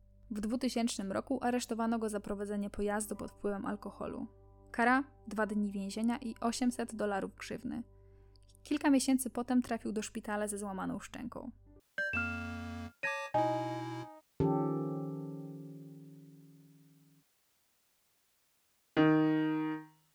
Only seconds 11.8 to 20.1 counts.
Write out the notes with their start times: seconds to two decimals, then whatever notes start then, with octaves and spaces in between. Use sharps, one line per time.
11.98 D5 G6
12.13 F2 A#3 F6 E7
13.03 C#5 A5 D6 G#6 A#6 D#7
13.34 B2 D#4 E4 G#5
14.40 D#3 F3 C#4 G4 A4
18.97 D#3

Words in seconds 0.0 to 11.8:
W 2000 roku aresztowano go za prowadzenie pojazdu pod wpływem alkoholu. Kara dwa dni więzienia i 800 dolarów grzywny. Kilka miesięcy potem trafił do szpitala ze złamaną szczęką.